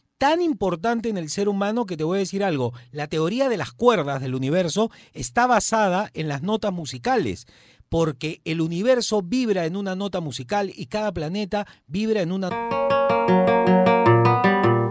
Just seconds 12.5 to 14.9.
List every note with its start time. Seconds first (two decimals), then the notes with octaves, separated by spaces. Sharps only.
12.51 A#3
12.71 C#4
12.90 C#4
13.09 A#3
13.28 F#3
13.47 A#3
13.67 F#3
13.86 A#3
14.06 A#2
14.25 B3
14.44 G3
14.63 A#2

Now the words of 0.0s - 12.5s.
tan importante en el ser humano que te voy a decir algo. La teoría de las cuerdas del universo está basada en las notas musicales, porque el universo vibra en una nota musical y cada planeta vibra en una